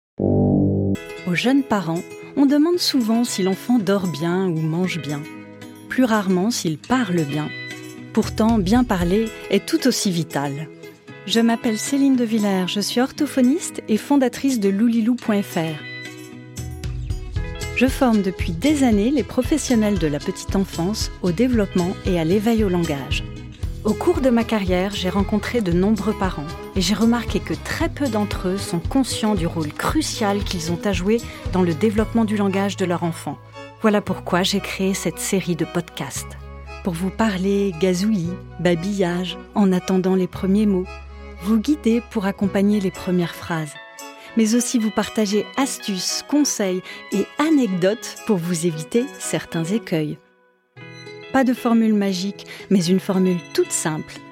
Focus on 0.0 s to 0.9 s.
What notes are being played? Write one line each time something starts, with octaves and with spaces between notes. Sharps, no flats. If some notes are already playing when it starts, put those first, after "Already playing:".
G1
G2